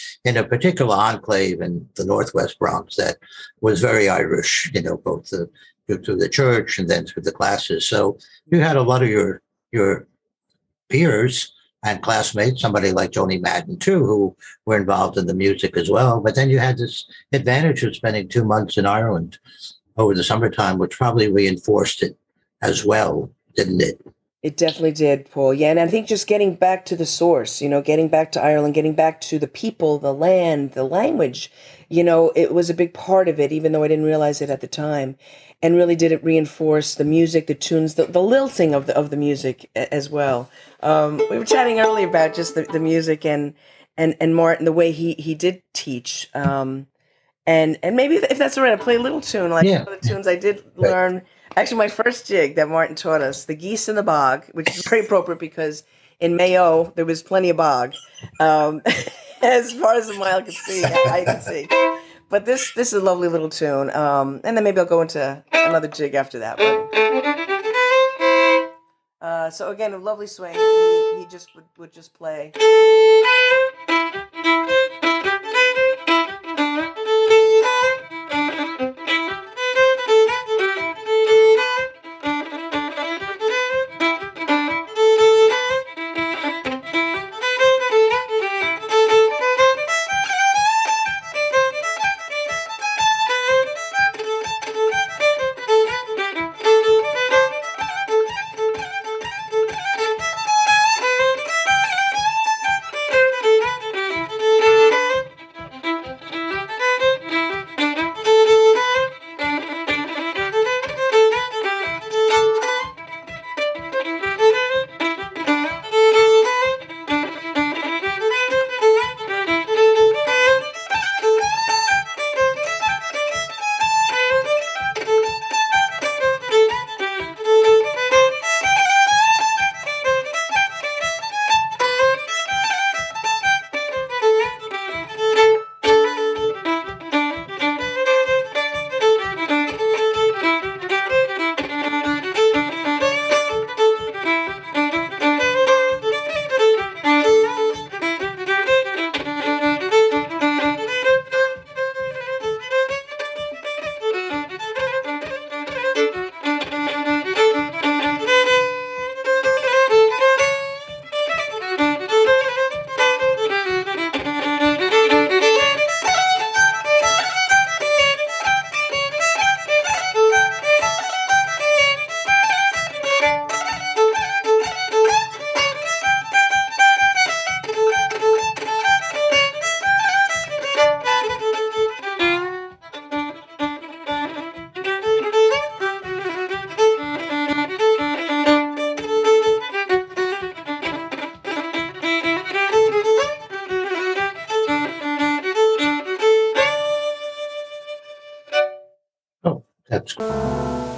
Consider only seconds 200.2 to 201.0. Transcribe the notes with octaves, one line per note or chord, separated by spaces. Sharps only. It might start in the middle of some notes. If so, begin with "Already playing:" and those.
Already playing: A3 A4
C#2
B2